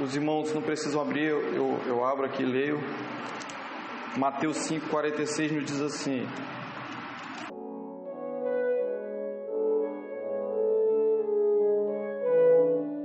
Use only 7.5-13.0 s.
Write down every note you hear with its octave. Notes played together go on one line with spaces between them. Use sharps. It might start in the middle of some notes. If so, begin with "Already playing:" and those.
Already playing: B2 F#3 A3 C#4
E3 B3 D4 C#5
B4
B2 G#3 D4 C#5
B2 G#3 B3 D4 A4
C#5
A2 G#3 B3 C#5
A4
D3 A3 D4
G#4
D3 G#3 D4
C#5
C#3 E3 A3 C#4 B4
D4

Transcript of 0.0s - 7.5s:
Os irmãos não precisam abrir, eu, eu abro aqui e leio. Mateus 5,46 nos diz assim: